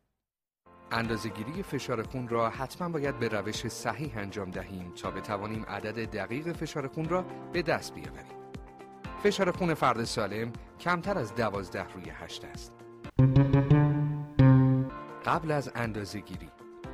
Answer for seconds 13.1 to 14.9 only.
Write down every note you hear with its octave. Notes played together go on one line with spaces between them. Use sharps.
C3
C#3
C#3
D3
C3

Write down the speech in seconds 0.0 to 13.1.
اندازهگیری فشار خون را حتما باید به روش صحیح انجام دهیم تا بتوانیم عدد دقیق فشار خون را به دست بیاوریم. فشار خون فرد سالم کمتر از دوازده روی هشت است.